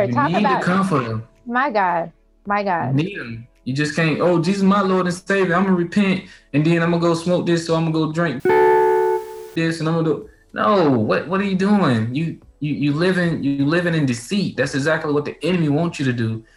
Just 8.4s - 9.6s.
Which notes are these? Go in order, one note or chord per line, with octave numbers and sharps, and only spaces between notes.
F#4 A4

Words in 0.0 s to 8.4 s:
you Talk need about the comforter. my God. My You God. need him. You just can't. Oh, Jesus, my Lord and Savior. I'm gonna repent, and then I'm gonna go smoke this, so I'm gonna go drink